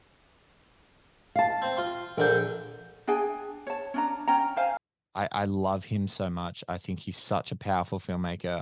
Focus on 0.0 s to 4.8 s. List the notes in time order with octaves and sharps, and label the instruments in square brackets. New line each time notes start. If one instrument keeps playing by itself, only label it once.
[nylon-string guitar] F5 A5
[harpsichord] C4
F4 C6
[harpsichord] A#1 D3 G5 [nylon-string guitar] A#4
[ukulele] D4 G#4 G5 G#5
C#5 A5
C#4 D4 A#5
C#4 G5 A#5
C5 F5 G#5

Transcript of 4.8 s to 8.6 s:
I, I love him so much. I think he's such a powerful filmmaker.